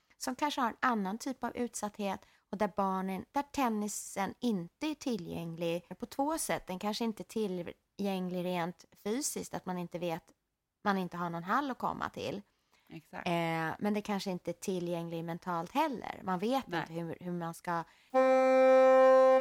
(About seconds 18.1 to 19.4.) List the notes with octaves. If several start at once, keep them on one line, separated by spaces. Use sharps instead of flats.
C4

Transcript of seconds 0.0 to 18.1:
som kanske har en annan typ av utsatthet och där barnen, där tennisen inte är tillgänglig på två sätt. Den kanske inte är tillgänglig rent fysiskt, att man inte vet, man inte har någon hall att komma till. Exakt. Eh, men det kanske inte är tillgänglig mentalt heller. Man vet Nej. inte hur, hur man ska